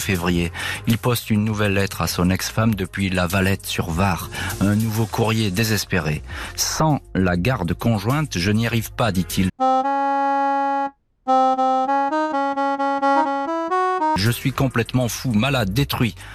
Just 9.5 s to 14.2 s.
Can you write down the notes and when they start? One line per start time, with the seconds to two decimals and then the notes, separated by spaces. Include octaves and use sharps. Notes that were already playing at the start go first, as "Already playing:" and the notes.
9.60 C4
9.83 C#4
11.27 C4
11.57 C4
11.88 C#4
12.11 D#4
12.33 C#4
12.56 C#4
12.79 C#4
13.02 C#4
13.16 D#4
13.25 C#4
13.47 E4
13.70 F#4
14.00 D#4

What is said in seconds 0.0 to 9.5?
février. Il poste une nouvelle lettre à son ex-femme depuis la Valette sur Var. Un nouveau courrier désespéré. Sans la garde conjointe, je n'y arrive pas, dit-il.